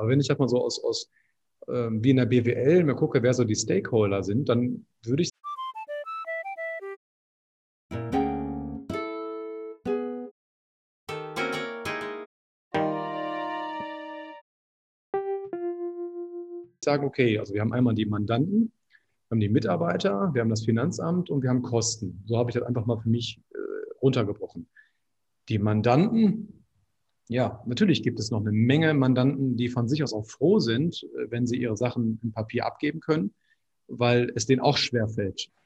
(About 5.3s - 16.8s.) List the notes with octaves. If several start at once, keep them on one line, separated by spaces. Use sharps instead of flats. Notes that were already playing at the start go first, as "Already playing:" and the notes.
D6
C6
A5
D5
E6
E5
G5
E5
G4
A#2 A#3 E4
D2 A#3 C#4 G#4 F#5 G5
E4 A4
B3 G#4
D#3 G4 A4
A#3 C4 C#4 E4 F#4 A#4
A#4 C#5 D5 G5
G#3 A#3 D#4 E4 G4 G#4
G#3
D#3 G3 D#4 F4 D5 G5 A#5
G4
F4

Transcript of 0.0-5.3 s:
Aber wenn ich halt mal so aus aus ähm, wie in der BWL mir gucke, wer so die Stakeholder sind, dann würde ich